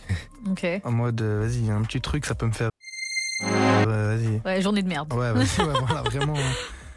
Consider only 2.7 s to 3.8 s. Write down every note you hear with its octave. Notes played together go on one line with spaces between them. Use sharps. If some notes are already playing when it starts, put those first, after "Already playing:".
C7
G#2 F#3 G#3 C4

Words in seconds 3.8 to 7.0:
vas-y. Ouais, journée de merde. Ouais, vas-y, ouais, voilà, vraiment.